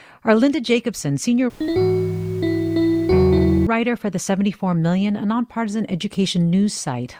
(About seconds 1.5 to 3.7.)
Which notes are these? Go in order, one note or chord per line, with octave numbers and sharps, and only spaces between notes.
D#4
E4
G#2 E3 F#4
E4
E4
E2 C#3 F#3 F#4
E4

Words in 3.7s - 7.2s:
writer for the 74 Million, a nonpartisan education news site.